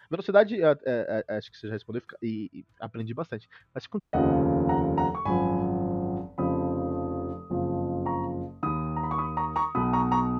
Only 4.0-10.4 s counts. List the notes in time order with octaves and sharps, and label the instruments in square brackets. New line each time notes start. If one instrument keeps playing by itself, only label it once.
[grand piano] F1 D#2 C#3 F3 D#5 F#5
F#5 A#5
F#5 A#5
C#6
G#1 F#2 F3 G#5 B5
F1 F2 C#3 F3 B5 D#6
F#1 F2 C#3 F3
A#5 C#6
D#2 D#3 B5 D#6
A#5
B5
C#6
B5 D#6
A#5 C#6
A#5 C#6
B1 B2 B5 D#6
A#5 C#6
A#5 C#6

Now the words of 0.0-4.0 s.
Velocidade, é, é, é acho que você já respondeu e, e aprendi bastante, mas com